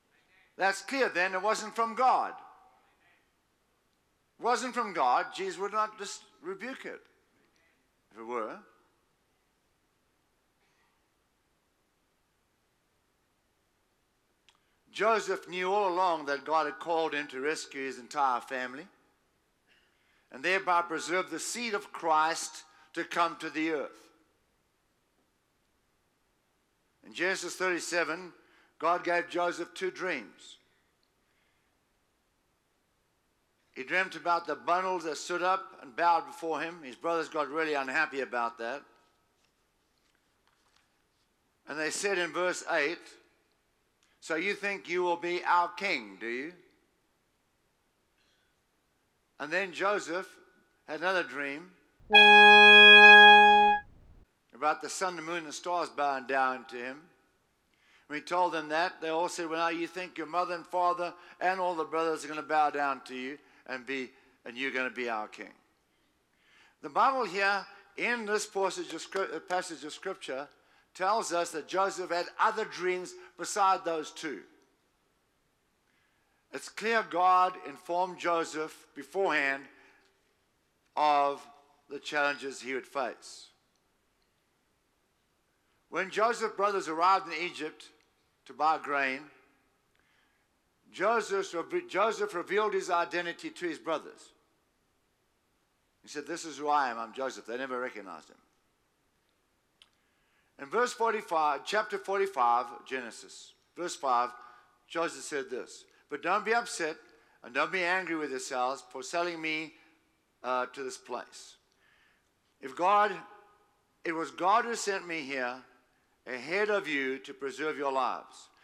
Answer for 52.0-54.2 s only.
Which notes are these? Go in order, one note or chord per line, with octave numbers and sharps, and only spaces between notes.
G#3 G#5